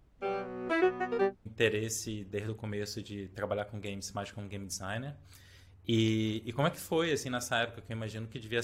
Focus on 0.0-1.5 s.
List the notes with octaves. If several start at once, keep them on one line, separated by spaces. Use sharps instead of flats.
B2 F#3 G3 B3 G4
E4
B2 F#3 B3 F#4
F#4
A#4
G3 G4